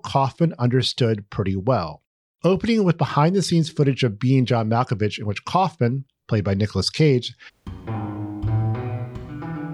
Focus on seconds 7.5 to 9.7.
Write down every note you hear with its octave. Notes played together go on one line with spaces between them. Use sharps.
F#2
A2
G#2
G#2
A2
B2
E3
D3
E3
D3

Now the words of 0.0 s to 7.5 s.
Kaufman understood pretty well. Opening with behind the scenes footage of being John Malkovich, in which Kaufman, played by Nicolas Cage,